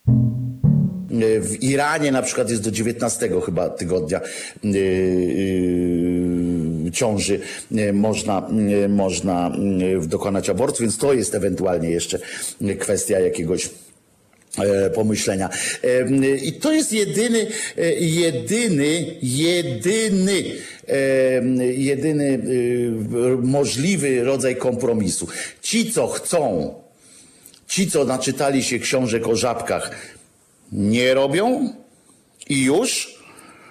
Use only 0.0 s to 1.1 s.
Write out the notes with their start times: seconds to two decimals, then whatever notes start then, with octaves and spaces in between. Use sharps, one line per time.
0.07 B2 A3 C4
0.64 D3 F#3 A3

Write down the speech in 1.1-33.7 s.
w Iranie na przykład jest do 19 chyba tygodnia e, e, ciąży e, można, e, można e, dokonać aborcji, więc to jest ewentualnie jeszcze kwestia jakiegoś pomyślenia. E, I to jest jedyny, e, jedyny, jedyny, e, jedyny e, możliwy rodzaj kompromisu. Ci, co chcą, ci, co naczytali się książek o żabkach, nie robią i już.